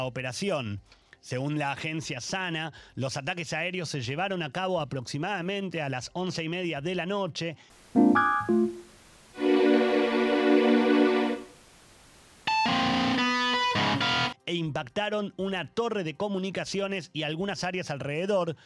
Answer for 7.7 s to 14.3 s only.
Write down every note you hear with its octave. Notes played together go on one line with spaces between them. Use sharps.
G#3 A#3 C4 D4 F4
G#5 D6 D#6 F6 F#6 G#6
A3 F4
A#3 D4 F#4 B4
A5
A#3 C4
B3
B4
G#2 C#3
B3 F5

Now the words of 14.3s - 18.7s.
e impactaron una torre de comunicaciones y algunas áreas alrededor,